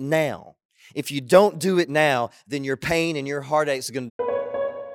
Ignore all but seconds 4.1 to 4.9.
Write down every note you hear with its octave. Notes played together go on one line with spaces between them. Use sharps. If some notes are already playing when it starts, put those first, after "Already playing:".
B4
C#5
C#5